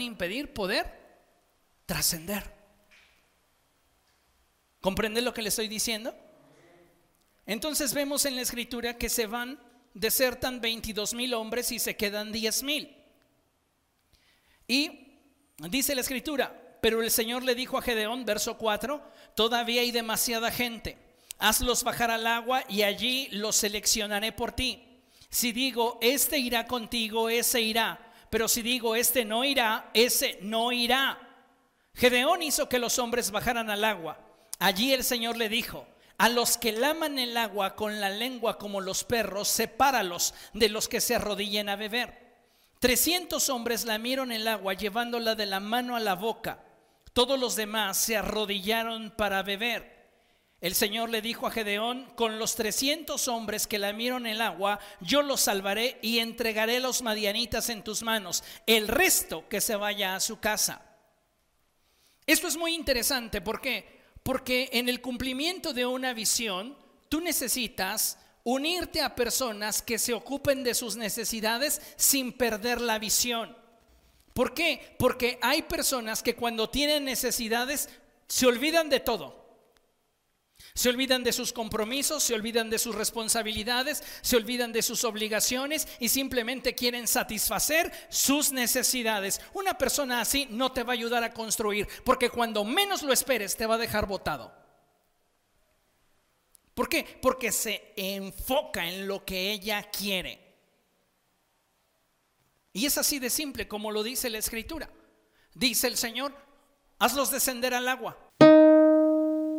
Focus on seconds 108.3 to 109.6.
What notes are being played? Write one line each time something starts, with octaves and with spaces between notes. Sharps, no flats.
D#4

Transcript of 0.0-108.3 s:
a impedir poder trascender. ¿Comprende lo que le estoy diciendo? Entonces vemos en la escritura que se van, desertan 22 mil hombres y se quedan 10 mil. Y dice la escritura, pero el Señor le dijo a Gedeón, verso 4, todavía hay demasiada gente, hazlos bajar al agua y allí los seleccionaré por ti. Si digo, este irá contigo, ese irá, pero si digo, este no irá, ese no irá. Gedeón hizo que los hombres bajaran al agua. Allí el Señor le dijo, a los que laman el agua con la lengua como los perros, sepáralos de los que se arrodillen a beber. Trescientos hombres lamieron el agua llevándola de la mano a la boca. Todos los demás se arrodillaron para beber. El Señor le dijo a Gedeón, con los trescientos hombres que lamieron el agua, yo los salvaré y entregaré los madianitas en tus manos. El resto que se vaya a su casa. Esto es muy interesante, ¿por qué? Porque en el cumplimiento de una visión, tú necesitas unirte a personas que se ocupen de sus necesidades sin perder la visión. ¿Por qué? Porque hay personas que cuando tienen necesidades se olvidan de todo. Se olvidan de sus compromisos, se olvidan de sus responsabilidades, se olvidan de sus obligaciones y simplemente quieren satisfacer sus necesidades. Una persona así no te va a ayudar a construir, porque cuando menos lo esperes te va a dejar botado. ¿Por qué? Porque se enfoca en lo que ella quiere. Y es así de simple como lo dice la escritura. Dice el Señor, hazlos descender al agua